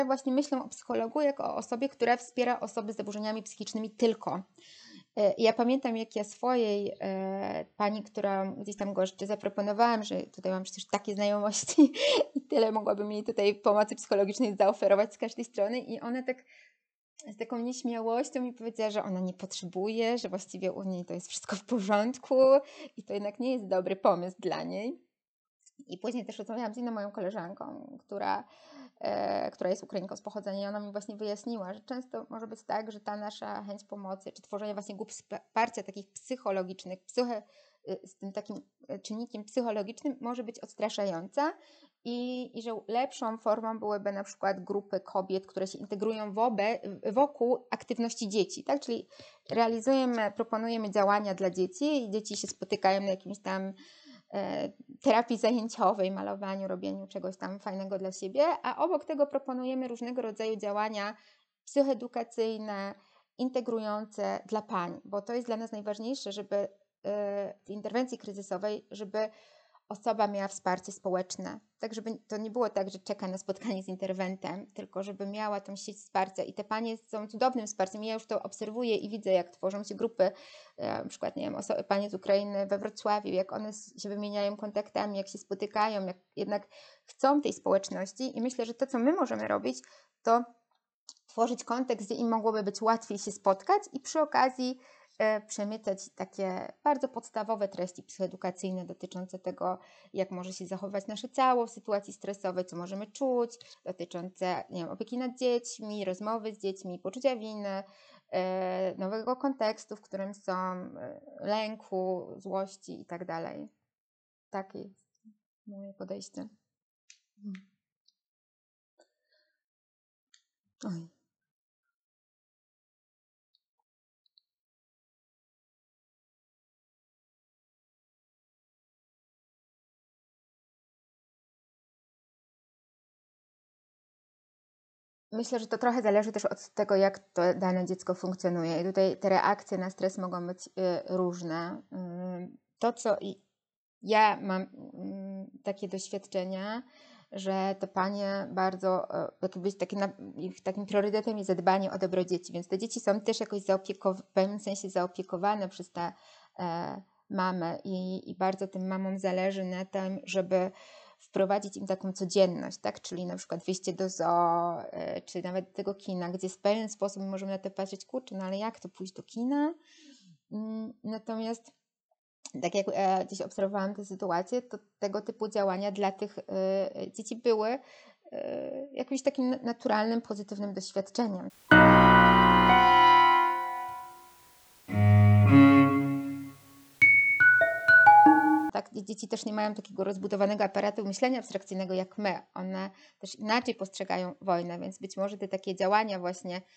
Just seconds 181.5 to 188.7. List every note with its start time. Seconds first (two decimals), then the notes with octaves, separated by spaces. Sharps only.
181.71 B1 C4 D#4 F4 B5 F#6
182.69 F#5
184.91 G#2
185.48 C#3
187.02 C#7
187.40 F#6
187.61 E5
187.88 F#6
188.06 G#5
188.26 D#4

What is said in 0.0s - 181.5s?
właśnie myślą o psychologu jako o osobie, która wspiera osoby z zaburzeniami psychicznymi tylko. E, ja pamiętam, jak ja swojej e, pani, która gdzieś tam goszczy, zaproponowałam, że tutaj mam przecież takie znajomości i tyle mogłabym jej tutaj pomocy psychologicznej zaoferować z każdej strony i ona tak z taką nieśmiałością mi powiedziała, że ona nie potrzebuje, że właściwie u niej to jest wszystko w porządku i to jednak nie jest dobry pomysł dla niej. I później też rozmawiałam z inną moją koleżanką, która, e, która jest Ukrainką z pochodzenia i ona mi właśnie wyjaśniła, że często może być tak, że ta nasza chęć pomocy, czy tworzenie właśnie grup wsparcia takich psychologicznych, psyche, y, z tym takim e, czynnikiem psychologicznym może być odstraszająca i, i że lepszą formą byłyby na przykład grupy kobiet, które się integrują wobe, wokół aktywności dzieci, tak? Czyli realizujemy, proponujemy działania dla dzieci i dzieci się spotykają na jakimś tam E, terapii zajęciowej, malowaniu, robieniu czegoś tam fajnego dla siebie, a obok tego proponujemy różnego rodzaju działania psychoedukacyjne, integrujące dla pań, bo to jest dla nas najważniejsze, żeby e, w interwencji kryzysowej, żeby osoba miała wsparcie społeczne. Tak, żeby to nie było tak, że czeka na spotkanie z interwentem, tylko żeby miała tą sieć wsparcia. I te panie są cudownym wsparciem. Ja już to obserwuję i widzę, jak tworzą się grupy, e, na przykład, nie wiem, osoby, panie z Ukrainy we Wrocławiu, jak one się wymieniają kontaktami, jak się spotykają, jak jednak chcą tej społeczności. I myślę, że to, co my możemy robić, to tworzyć kontekst, gdzie im mogłoby być łatwiej się spotkać i przy okazji przemycać takie bardzo podstawowe treści psychoedukacyjne dotyczące tego, jak może się zachować nasze ciało w sytuacji stresowej, co możemy czuć, dotyczące nie wiem, opieki nad dziećmi, rozmowy z dziećmi, poczucia winy, e, nowego kontekstu, w którym są, e, lęku, złości itd. Tak Takie jest moje podejście. Hmm. Oj. Myślę, że to trochę zależy też od tego, jak to dane dziecko funkcjonuje. I tutaj te reakcje na stres mogą być y, różne. Y, to, co ja mam mm, takie doświadczenia, że te panie bardzo, y, jakby taki, takim priorytetem jest zadbanie o dobro dzieci, więc te dzieci są też jakoś w pewnym sensie zaopiekowane przez te e, mamy i, i bardzo tym mamom zależy na tym, żeby wprowadzić im taką codzienność, tak? Czyli na przykład wyjście do zoo, e, czy nawet tego kina, gdzie w pewien sposób możemy na to patrzeć, kurczę, no ale jak to pójść do kina? Mm, natomiast tak jak e, gdzieś obserwowałam tę sytuację, to tego typu działania dla tych e, dzieci były jakimś takim naturalnym, pozytywnym doświadczeniem.